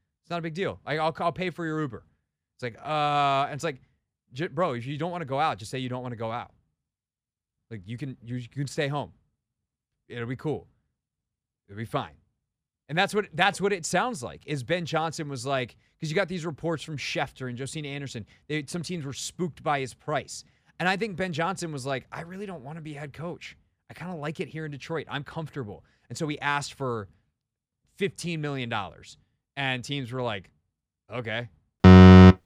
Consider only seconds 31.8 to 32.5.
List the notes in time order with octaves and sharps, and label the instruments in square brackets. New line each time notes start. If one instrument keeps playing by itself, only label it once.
[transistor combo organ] F#2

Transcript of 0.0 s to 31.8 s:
It's not a big deal. I, I'll I'll pay for your Uber. It's like uh, and it's like, bro, if you don't want to go out, just say you don't want to go out. Like you can you, you can stay home. It'll be cool. It'll be fine. And that's what that's what it sounds like. Is Ben Johnson was like because you got these reports from Schefter and Josina Anderson. They, some teams were spooked by his price, and I think Ben Johnson was like, I really don't want to be head coach. I kind of like it here in Detroit. I'm comfortable, and so we asked for fifteen million dollars, and teams were like, okay,